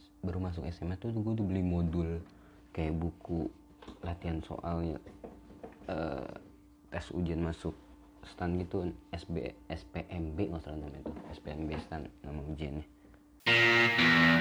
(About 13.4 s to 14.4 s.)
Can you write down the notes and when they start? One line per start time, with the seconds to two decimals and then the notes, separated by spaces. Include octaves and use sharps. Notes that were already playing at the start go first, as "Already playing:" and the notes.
13.48 A#2
13.98 E2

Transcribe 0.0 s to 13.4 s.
baru masuk SMA tuh gue udah beli modul kayak buku latihan soalnya uh, tes ujian masuk stand gitu SB SPMB nggak salah namanya itu SPMB stand nama ujiannya.